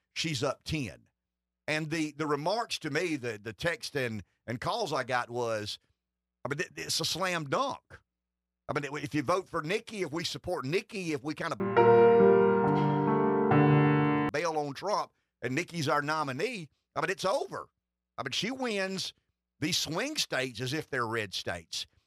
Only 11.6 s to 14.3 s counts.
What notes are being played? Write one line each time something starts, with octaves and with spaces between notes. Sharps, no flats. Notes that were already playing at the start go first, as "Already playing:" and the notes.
Already playing: A#2 G3
A#2 A#4
G3
D3
A3
D3